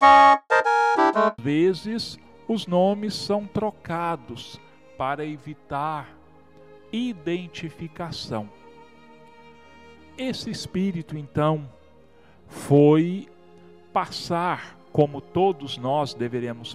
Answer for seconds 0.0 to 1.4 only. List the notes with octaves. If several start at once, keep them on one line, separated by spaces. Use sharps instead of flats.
C#4 D#5 C#6
A#4 C5 D#5 A5
A#4 G#5
D4 E4 G4
G#3 A3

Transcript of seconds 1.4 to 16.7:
vezes os nomes são trocados para evitar identificação. Esse espírito, então, foi passar, como todos nós deveremos